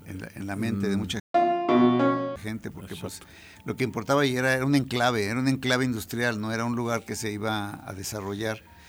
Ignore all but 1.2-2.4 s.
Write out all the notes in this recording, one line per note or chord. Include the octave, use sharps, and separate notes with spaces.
F4
B2
C#4